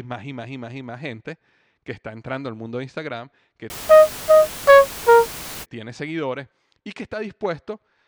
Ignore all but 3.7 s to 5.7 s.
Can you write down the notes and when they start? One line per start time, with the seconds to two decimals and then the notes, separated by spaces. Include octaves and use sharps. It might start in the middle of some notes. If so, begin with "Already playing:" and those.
3.90 D#5
4.29 D#5
4.68 C#5
5.08 A#4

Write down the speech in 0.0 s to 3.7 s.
más y más y más y más gente que está entrando al mundo de Instagram, que